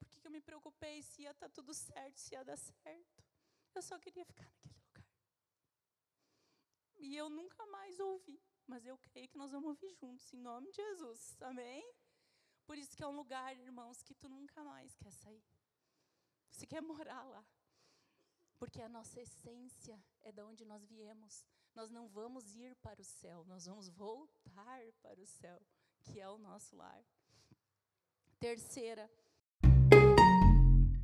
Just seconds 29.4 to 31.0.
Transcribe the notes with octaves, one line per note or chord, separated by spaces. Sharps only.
C2 G3
G#4
D3 F#3 A#5
F1 A3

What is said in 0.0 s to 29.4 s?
Por que, que eu me preocupei se ia estar tá tudo certo, se ia dar certo? Eu só queria ficar naquele lugar. E eu nunca mais ouvi. Mas eu creio que nós vamos ouvir juntos, em nome de Jesus. Amém? Por isso que é um lugar, irmãos, que tu nunca mais quer sair. Você quer morar lá. Porque a nossa essência é da onde nós viemos. Nós não vamos ir para o céu, nós vamos voltar para o céu, que é o nosso lar. Terceira,